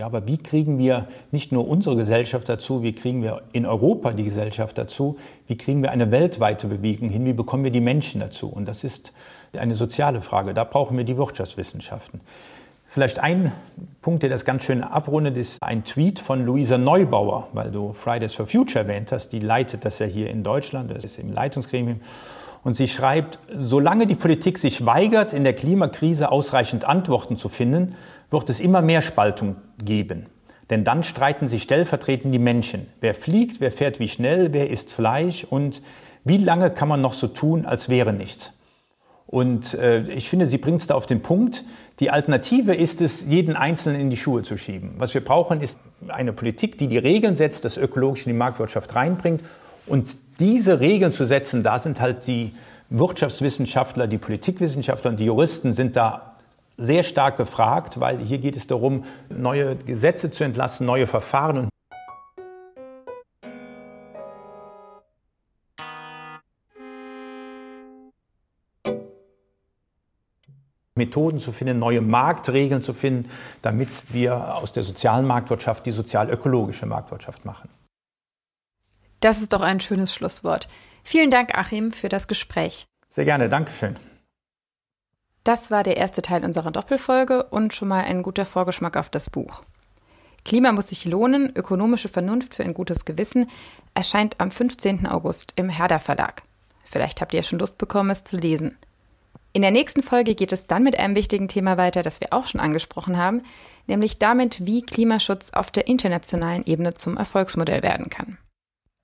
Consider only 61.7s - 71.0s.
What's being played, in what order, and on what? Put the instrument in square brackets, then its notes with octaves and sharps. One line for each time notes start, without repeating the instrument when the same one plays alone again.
[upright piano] F#5
C#6
F#4
C4
B4
[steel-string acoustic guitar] D#2 G#3 B3
[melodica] G3 G#4 [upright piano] C#5 D#5
[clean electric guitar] D#3 B3
[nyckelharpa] C4 G#4
[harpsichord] A2 G3 B3 B4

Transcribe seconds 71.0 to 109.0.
Methoden zu finden, neue Marktregeln zu finden, damit wir aus der sozialen Marktwirtschaft die sozial-ökologische Marktwirtschaft machen. Das ist doch ein schönes Schlusswort. Vielen Dank, Achim, für das Gespräch. Sehr gerne, Dankeschön. Das war der erste Teil unserer Doppelfolge und schon mal ein guter Vorgeschmack auf das Buch. Klima muss sich lohnen, ökonomische Vernunft für ein gutes Gewissen erscheint am 15. August im Herder Verlag. Vielleicht habt ihr schon Lust bekommen, es zu lesen. In der nächsten Folge geht es dann mit einem wichtigen Thema weiter, das wir auch schon angesprochen haben, nämlich damit, wie Klimaschutz auf der internationalen Ebene zum Erfolgsmodell werden kann.